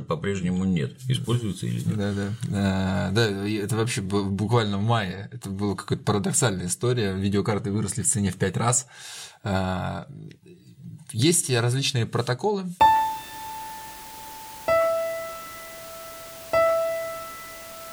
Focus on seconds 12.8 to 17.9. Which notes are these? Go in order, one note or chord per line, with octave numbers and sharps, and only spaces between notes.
A5
E5
E5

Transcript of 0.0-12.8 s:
по-прежнему нет. Используются или нет? Да, да. А, да, это вообще буквально в мае. Это была какая-то парадоксальная история. Видеокарты выросли в цене в пять раз. Есть различные протоколы,